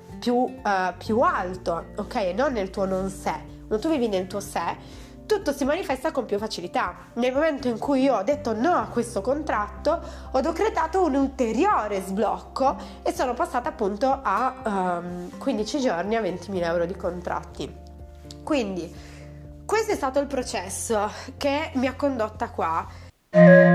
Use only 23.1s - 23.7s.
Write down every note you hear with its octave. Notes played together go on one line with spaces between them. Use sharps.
F3 D#5
C#5